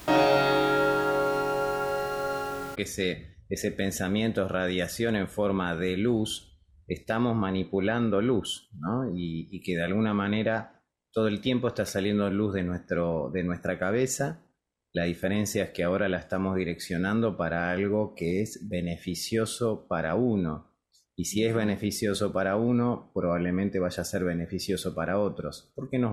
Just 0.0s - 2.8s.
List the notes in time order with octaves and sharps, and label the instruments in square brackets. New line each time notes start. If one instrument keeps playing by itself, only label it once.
[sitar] C#3 F#3 [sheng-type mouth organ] C#4 F6 [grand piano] D#4